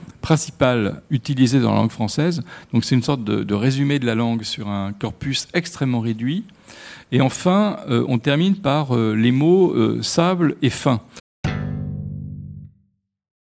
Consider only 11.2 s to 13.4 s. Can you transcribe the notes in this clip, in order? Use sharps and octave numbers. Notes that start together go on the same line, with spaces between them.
G1 E2 A2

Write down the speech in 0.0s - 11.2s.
principales utilisées dans la langue française. Donc c'est une sorte de, résumé de la langue sur un corpus extrêmement réduit. Et enfin, euh, on termine par euh, les mots euh, sable et fin.